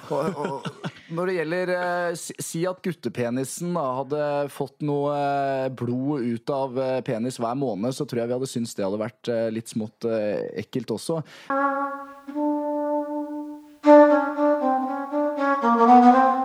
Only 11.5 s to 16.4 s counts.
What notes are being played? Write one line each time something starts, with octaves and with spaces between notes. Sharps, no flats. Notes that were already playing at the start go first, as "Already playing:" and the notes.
Already playing: C#4
C#4
D4
D4
C#4
D4
C4
C4
C#4
D4
C#4
A#3
A#3
B3
B3
C4